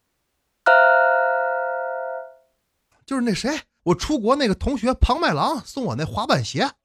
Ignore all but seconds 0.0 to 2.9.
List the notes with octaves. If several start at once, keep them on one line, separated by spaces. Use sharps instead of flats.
C5 E5 F5 A#5 F6 F#6